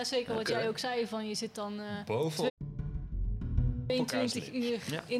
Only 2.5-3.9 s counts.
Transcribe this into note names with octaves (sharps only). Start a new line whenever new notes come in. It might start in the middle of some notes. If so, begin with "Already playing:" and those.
D3
D3
E4
F#1
G#2
D#1
B2